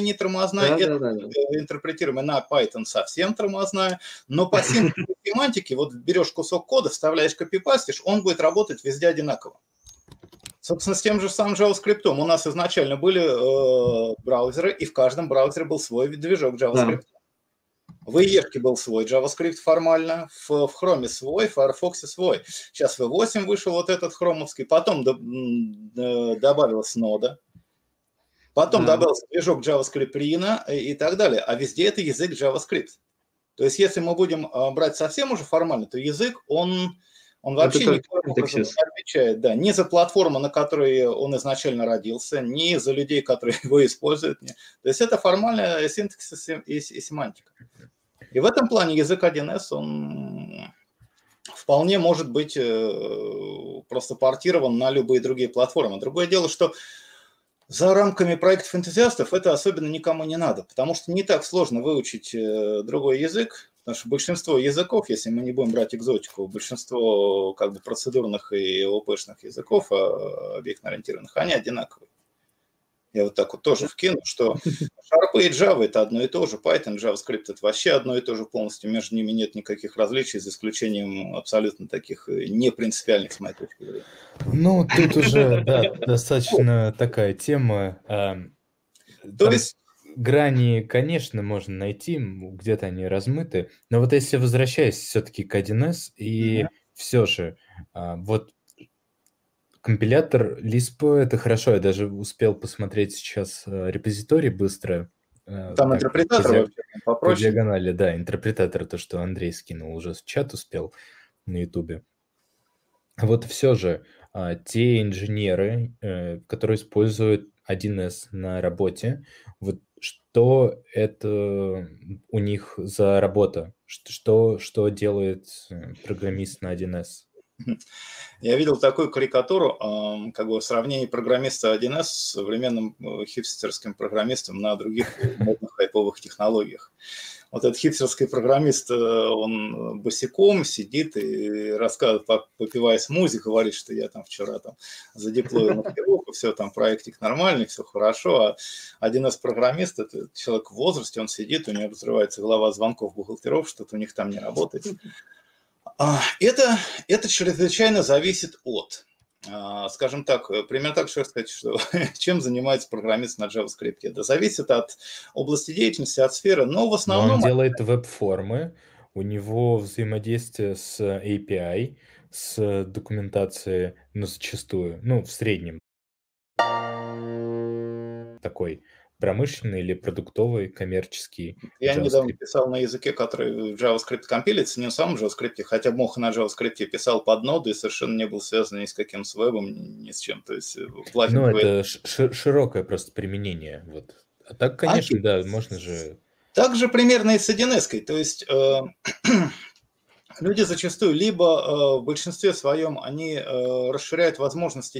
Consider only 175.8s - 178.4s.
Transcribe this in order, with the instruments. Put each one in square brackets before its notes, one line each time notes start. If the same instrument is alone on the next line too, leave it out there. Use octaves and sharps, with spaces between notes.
[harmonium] A#2 [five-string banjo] D5 F5 A#5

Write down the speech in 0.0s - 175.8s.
не тормозная, да, это да, да, да. интерпретируемая на Python совсем тормозная, но по семантике, вот берешь кусок кода, вставляешь копипастишь, он будет работать везде одинаково. Собственно, с тем же самым JavaScript у нас изначально были э, браузеры, и в каждом браузере был свой движок JavaScript. Да. В EE был свой JavaScript формально, в, в Chrome свой, в Firefox свой. Сейчас в 8 вышел вот этот хромовский, потом до, до, добавилась нода, потом да. добавился движок JavaScript Rina и, и так далее. А везде это язык JavaScript. То есть если мы будем а, брать совсем уже формально, то язык, он, он вообще не отвечает. Да, ни за платформу, на которой он изначально родился, ни за людей, которые его используют. То есть это формальная синтаксис и, и семантика. И в этом плане язык 1С, он вполне может быть э, просто портирован на любые другие платформы. Другое дело, что за рамками проектов энтузиастов это особенно никому не надо, потому что не так сложно выучить э, другой язык, потому что большинство языков, если мы не будем брать экзотику, большинство как бы процедурных и ОПшных языков, а, объектно-ориентированных, они одинаковые. Я вот так вот тоже вкину, что Sharp и Java это одно и то же, Python, JavaScript это вообще одно и то же полностью, между ними нет никаких различий, за исключением абсолютно таких э, не принципиальных, с моей точки зрения. Ну, тут уже да, достаточно такая тема. А, то есть грани, конечно, можно найти, где-то они размыты, но вот если возвращаясь все-таки к 1С, и mm-hmm. все же, а, вот Компилятор Lisp это хорошо, я даже успел посмотреть сейчас э, репозиторий быстро. Э, Там так, интерпретатор по, вообще попроще. По диагонали, да, интерпретатор, то, что Андрей скинул, уже в чат успел на Ютубе. Вот все же, а, те инженеры, э, которые используют 1С на работе, вот что это у них за работа? Что, что делает программист на 1С? Я видел такую карикатуру, как бы в сравнении программиста 1С с современным э, хипстерским программистом на других модных хайповых технологиях. Вот этот хипстерский программист, э, он босиком сидит и рассказывает, попивая смузи, говорит, что я там вчера там задеплоил маркировку, все там проектик нормальный, все хорошо, а 1С программист, это человек в возрасте, он сидит, у него разрывается голова звонков бухгалтеров, что-то у них там не работает. А, это, это чрезвычайно зависит от, а, скажем так, примерно так, что сказать, что чем занимается программист на JavaScript. Это зависит от области деятельности, от сферы, но в основном... Но он делает веб-формы, у него взаимодействие с API, с документацией, ну, зачастую, ну, в среднем